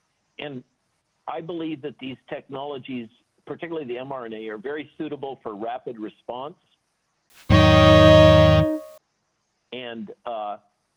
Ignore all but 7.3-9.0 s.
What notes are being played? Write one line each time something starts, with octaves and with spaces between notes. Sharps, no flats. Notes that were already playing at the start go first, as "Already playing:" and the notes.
E2 G#2 D#3 F#3 D#4 C#5 D#5